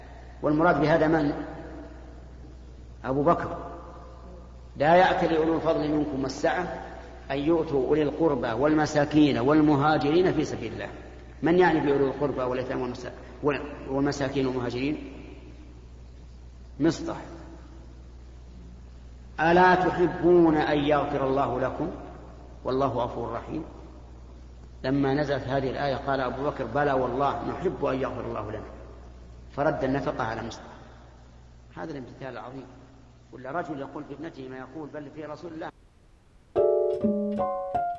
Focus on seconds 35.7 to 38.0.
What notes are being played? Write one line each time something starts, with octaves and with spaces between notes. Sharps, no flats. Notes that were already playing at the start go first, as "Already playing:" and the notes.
F#4 G#4 A4 D5 E5
G#3 D5
C#5 F#5 C6
F5